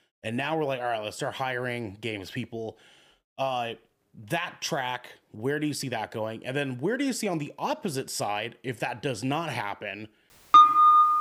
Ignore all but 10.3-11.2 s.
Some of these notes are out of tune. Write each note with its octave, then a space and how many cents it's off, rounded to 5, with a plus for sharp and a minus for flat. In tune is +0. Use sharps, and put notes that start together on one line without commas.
D#6 -30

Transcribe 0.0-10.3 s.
and now we're like, all right, let's start hiring games people. Uh, that track, where do you see that going? And then where do you see on the opposite side if that does not happen?